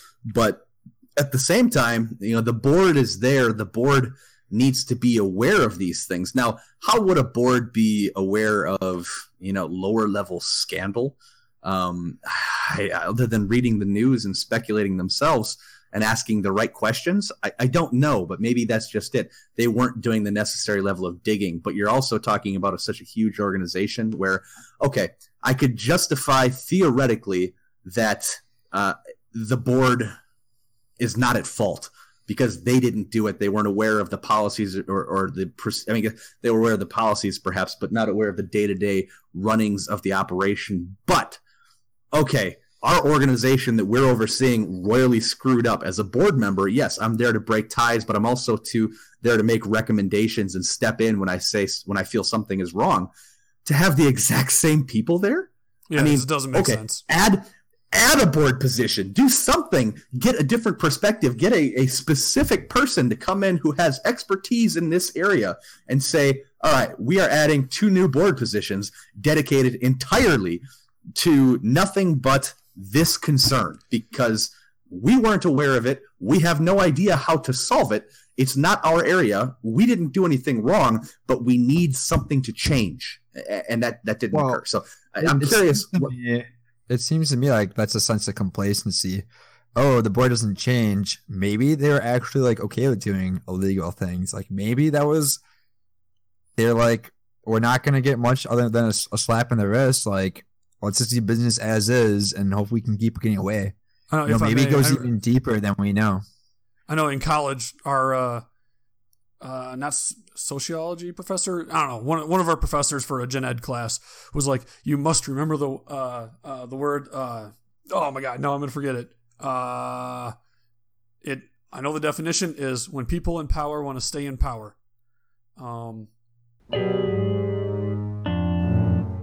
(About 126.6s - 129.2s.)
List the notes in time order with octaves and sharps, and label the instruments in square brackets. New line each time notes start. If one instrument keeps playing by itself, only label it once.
[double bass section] B2 F#3 [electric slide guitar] G4 G#4 D5
[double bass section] G#2
[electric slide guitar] F2 D4
[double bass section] F#2 A2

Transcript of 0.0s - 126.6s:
but at the same time, you know, the board is there. The board needs to be aware of these things. Now, how would a board be aware of, you know, lower level scandal? Um, I, other than reading the news and speculating themselves, and asking the right questions? I, I don't know, but maybe that's just it. They weren't doing the necessary level of digging. But you're also talking about a, such a huge organization where, okay, I could justify theoretically that uh, the board is not at fault because they didn't do it. They weren't aware of the policies or, or the, I mean, they were aware of the policies perhaps, but not aware of the day to day runnings of the operation. But, okay, our organization that we're overseeing royally screwed up. As a board member yes i'm there to break ties but i'm also to there to make recommendations and step in when i say when i feel something is wrong. To have the exact same people there? Yeah, I mean, it doesn't make okay, sense. add add a board position. Do something. Get a different perspective. Get a, a specific person to come in who has expertise in this area and say all right we are adding two new board positions dedicated entirely to nothing but this concern because we weren't aware of it. We have no idea how to solve it. It's not our area. We didn't do anything wrong, but we need something to change, and that that didn't Well, occur. So I'm curious. What, me- It seems to me like that's a sense of complacency. Oh, the board doesn't change. Maybe they're actually like okay with doing illegal things. Like maybe that was they're like we're not going to get much other than a slap in the wrist. Like let's just do business as is and hope we can keep getting away. I don't You know, know, maybe may, it goes I- even deeper than we know. I know in college, our uh, uh, not sociology professor, I don't know, one one of our professors for a gen ed class was like, "You must remember the uh, uh, the word." Uh, oh my god, no, I'm gonna forget it. Uh, it. I know the definition is when people in power want to stay in power. Um,